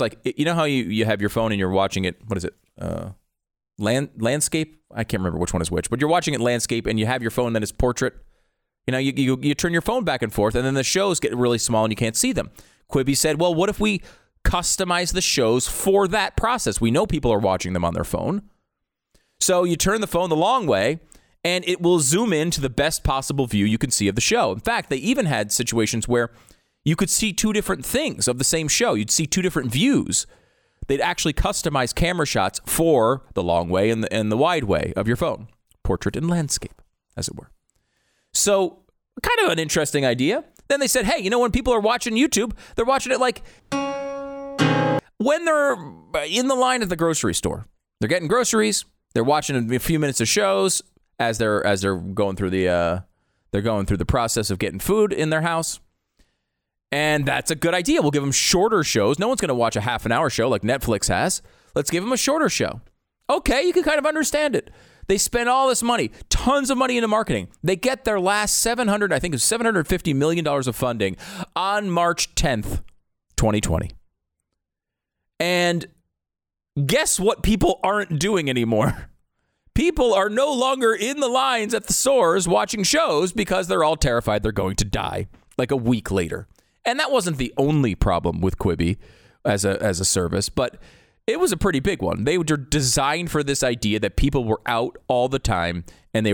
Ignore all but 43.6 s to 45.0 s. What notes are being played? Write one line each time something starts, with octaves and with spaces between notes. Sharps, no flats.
C#4
B2 D#3 C4 C#4 G#4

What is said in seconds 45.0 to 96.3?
when they're in the line at the grocery store. They're getting groceries. They're watching a few minutes of shows as they're as they're going through the uh, they're going through the process of getting food in their house. And that's a good idea. We'll give them shorter shows. No one's going to watch a half an hour show like Netflix has. Let's give them a shorter show. Okay, you can kind of understand it. They spend all this money, tons of money into marketing. They get their last 700, I think it was 750 million dollars of funding on March 10th, 2020. And guess what people aren't doing anymore? People are no longer in the lines at the stores watching shows because they're all terrified they're going to die like a week later. And that wasn't the only problem with Quibi as a as a service, but it was a pretty big one. They were designed for this idea that people were out all the time and they